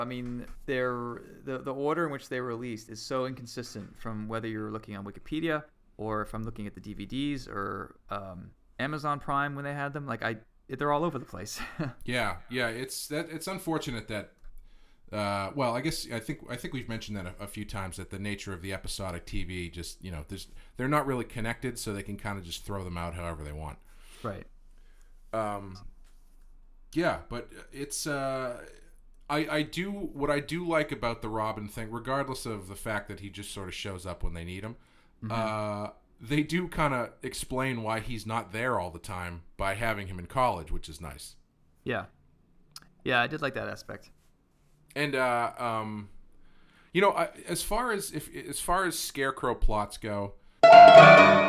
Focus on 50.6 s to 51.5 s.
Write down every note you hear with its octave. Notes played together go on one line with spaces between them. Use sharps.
E5
G2 F5
E5
D#3 F#3 D#5
D5
G2 D#5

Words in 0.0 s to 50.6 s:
I mean, they're the the order in which they were released is so inconsistent from whether you're looking on Wikipedia or if I'm looking at the DVDs or um, Amazon Prime when they had them. Like I, they're all over the place. Yeah, yeah, it's that it's unfortunate that uh, well, I guess I think I think we've mentioned that a, a few times that the nature of the episodic TV just you know there's they're not really connected, so they can kind of just throw them out however they want. Right. Um, yeah, but it's uh, I I do what I do like about the Robin thing, regardless of the fact that he just sort of shows up when they need him. Uh, they do kind of explain why he's not there all the time by having him in college, which is nice. Yeah. Yeah, I did like that aspect. And uh, um, you know, I, as far as if as far as Scarecrow plots go,